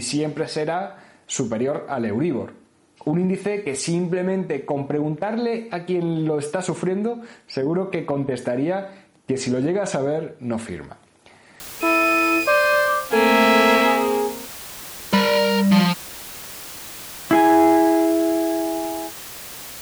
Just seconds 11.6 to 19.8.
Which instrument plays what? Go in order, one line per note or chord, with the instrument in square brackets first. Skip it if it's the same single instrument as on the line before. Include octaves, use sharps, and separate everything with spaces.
[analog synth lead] E4 [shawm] A4 [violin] D#7
[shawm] C5 [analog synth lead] D5
[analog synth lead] A3 [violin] A#3 C4 [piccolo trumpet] E5 [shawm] G#5
[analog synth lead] G#4
[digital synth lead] G3 [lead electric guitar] A#4 B5
[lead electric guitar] F3
[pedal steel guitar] E4 G#4 G#5